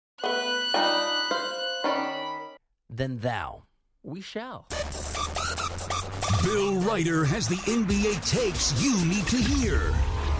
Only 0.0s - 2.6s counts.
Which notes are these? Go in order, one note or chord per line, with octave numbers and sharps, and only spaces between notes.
A3 B3 B4 F#6
G3 D4 D#4 F4 G5 G#5 B5
C5 F5
D#3 C#4 D5 B5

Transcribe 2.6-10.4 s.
than thou? We shall. Bill Reiter has the NBA takes you need to hear.